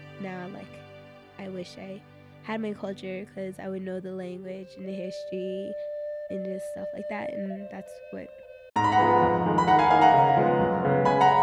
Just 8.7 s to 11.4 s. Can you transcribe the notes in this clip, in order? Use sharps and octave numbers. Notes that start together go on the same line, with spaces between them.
G#2 A#5
B5
F#5 A#5
F3 G#3 B3
F2
D#3 G#3
B5
D#3 F#5 A#5
F5 G#5
A#3 D#4 F5 G#5
F#5 A#5
C#3
F3 G#3 B3
F#2
C#3 G#3 B3
C#3 G#5 B5
F#5 A#5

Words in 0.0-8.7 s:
now like I wish I had my culture because I would know the language and the history and just stuff like that, and that's what